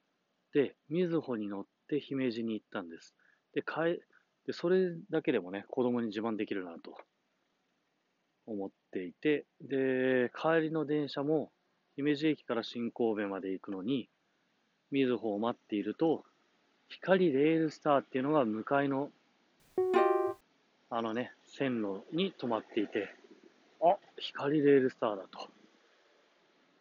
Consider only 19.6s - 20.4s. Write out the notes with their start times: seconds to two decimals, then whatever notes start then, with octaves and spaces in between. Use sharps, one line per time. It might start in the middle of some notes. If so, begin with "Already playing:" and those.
19.78 F#4
19.94 F4 G4 D#5